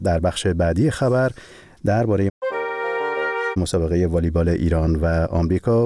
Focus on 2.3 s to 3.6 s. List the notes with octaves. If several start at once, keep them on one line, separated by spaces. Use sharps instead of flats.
C5
D#2 G4 A#4
D#2
F3
D3
D#2